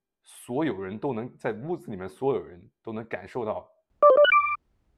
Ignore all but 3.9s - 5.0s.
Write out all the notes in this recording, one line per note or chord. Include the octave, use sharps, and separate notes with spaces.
D5
C5
D5
F#6
D6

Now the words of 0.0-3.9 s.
所有人都能在屋子里面，所有人都能感受到